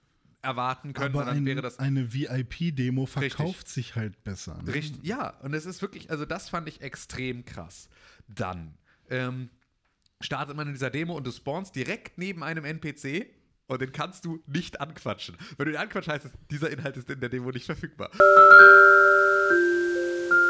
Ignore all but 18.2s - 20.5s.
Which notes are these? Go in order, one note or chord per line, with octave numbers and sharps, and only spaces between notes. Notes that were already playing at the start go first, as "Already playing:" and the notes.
Already playing: G4 D5 E6 F6
E6
F6
G4 G6
D5
F4 G6
C5
F6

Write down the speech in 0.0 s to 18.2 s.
erwarten können Aber dann ein, wäre das eine VIP-Demo verkauft sich halt besser. Ne? Richtig, ja, und es ist wirklich, also das fand ich extrem krass. Dann ähm, startet man in dieser Demo und du spawnst direkt neben einem NPC und den kannst du nicht anquatschen. Wenn du den anquatschst, heißt es, dieser Inhalt ist in der Demo nicht verfügbar.